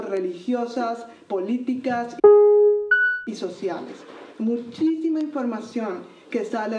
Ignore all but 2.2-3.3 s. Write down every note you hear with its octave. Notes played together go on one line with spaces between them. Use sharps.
G#4
F#6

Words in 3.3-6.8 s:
y sociales. Muchísima información que sale